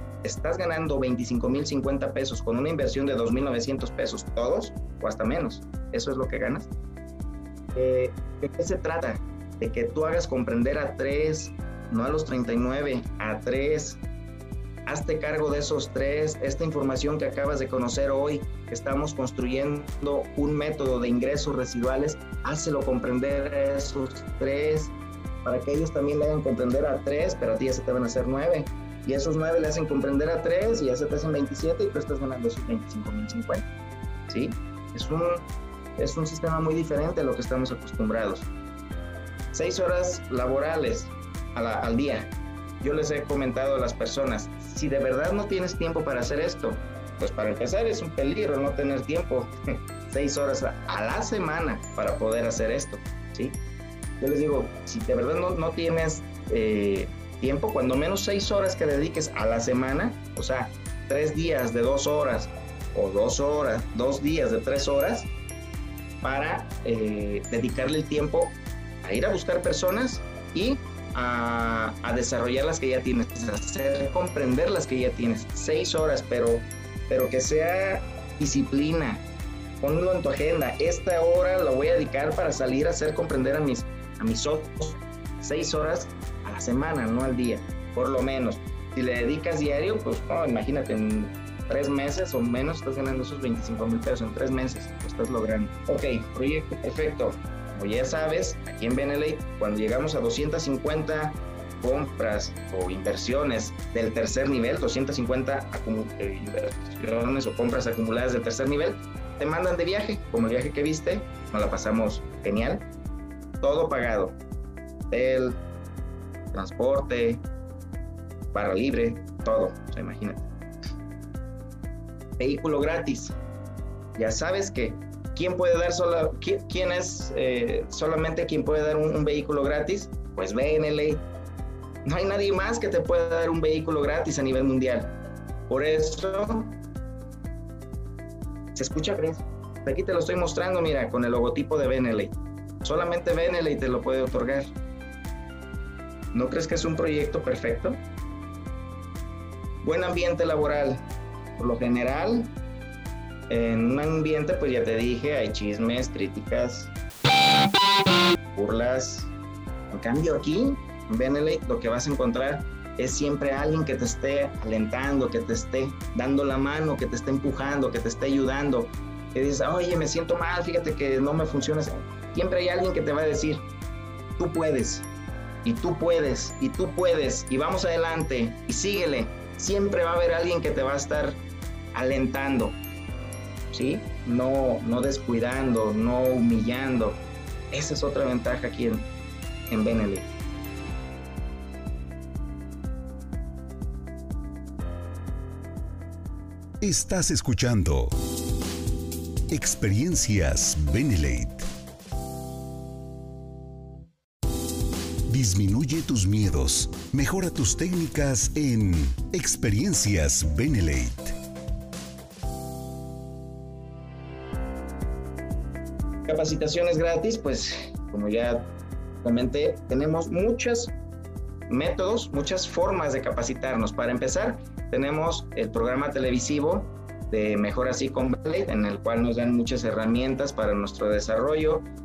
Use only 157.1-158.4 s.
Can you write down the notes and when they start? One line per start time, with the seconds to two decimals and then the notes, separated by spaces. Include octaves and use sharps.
157.25 C#2 G5
157.75 G4 B5
158.07 F#3 F4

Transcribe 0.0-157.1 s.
estás ganando 25 mil 50 pesos con una inversión de 2.900 pesos todos o hasta menos? Eso es lo que ganas. Eh, ¿De qué se trata? De que tú hagas comprender a 3, no a los 39, a 3. Hazte cargo de esos tres. Esta información que acabas de conocer hoy, que estamos construyendo un método de ingresos residuales, hácelo comprender a esos tres para que ellos también le hagan comprender a tres, pero a ti ya se te van a hacer nueve. Y esos nueve le hacen comprender a tres y ya se te hacen 27 y tú estás ganando esos 25 mil 50. ¿Sí? Es un, es un sistema muy diferente a lo que estamos acostumbrados. Seis horas laborales al día. Yo les he comentado a las personas, si de verdad no tienes tiempo para hacer esto, pues para empezar es un peligro no tener tiempo. Seis horas a la semana para poder hacer esto, ¿sí? Yo les digo, si de verdad no, no tienes eh, tiempo, cuando menos seis horas que dediques a la semana, o sea, tres días de dos horas o dos horas, dos días de tres horas, para eh, dedicarle el tiempo a ir a buscar personas y a, desarrollar las que ya tienes, hacer comprender las que ya tienes. Seis horas, pero, pero que sea disciplina. Ponlo en tu agenda. Esta hora la voy a dedicar para salir a hacer comprender a mis a mis ojos seis horas semana, no al día, por lo menos. Si le dedicas diario, pues imagínate, en tres meses o menos estás ganando esos 25 mil pesos, en tres meses lo estás logrando. Ok, proyecto perfecto. Como ya sabes, aquí en Benelete, cuando llegamos a 250 compras o inversiones del tercer nivel, 250 eh, inversiones o compras acumuladas del tercer nivel, te mandan de viaje, como el viaje que viste, nos la pasamos genial, todo pagado. Hotel, transporte, barra libre, todo. O sea, imagínate. Vehículo gratis. Ya sabes que quién puede dar solo, quién, es eh, solamente quien puede dar un, vehículo gratis, pues BNL. No hay nadie más que te pueda dar un vehículo gratis a nivel mundial. Por eso se escucha Aquí te lo estoy mostrando, mira, con el logotipo de BNL. Solamente y te lo puede otorgar. ¿No crees que es un proyecto perfecto? Buen ambiente laboral. Por lo general, en un ambiente, pues ya te dije, hay chismes, críticas,